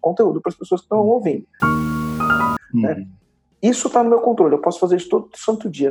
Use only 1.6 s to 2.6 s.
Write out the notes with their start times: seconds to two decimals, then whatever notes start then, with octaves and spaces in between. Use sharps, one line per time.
1.62 D#2 D#3 A#3 C#6 F6
2.20 D#6
2.30 F6
2.39 B5 D#6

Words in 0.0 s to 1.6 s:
conteúdo para as pessoas que estão ouvindo.